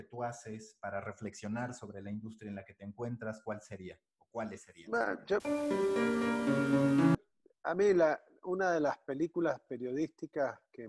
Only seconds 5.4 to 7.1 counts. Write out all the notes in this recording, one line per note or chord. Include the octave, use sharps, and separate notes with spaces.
D4
G3
A#3
A#3
C#3
C#3
E3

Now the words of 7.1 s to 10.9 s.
a mí la, una de las películas periodísticas que